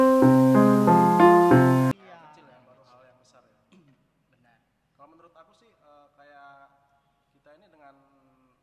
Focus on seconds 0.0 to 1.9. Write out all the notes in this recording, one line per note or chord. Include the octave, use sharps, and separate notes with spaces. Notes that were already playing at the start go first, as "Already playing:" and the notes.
Already playing: C4
C3
G#3
F3
F4
C3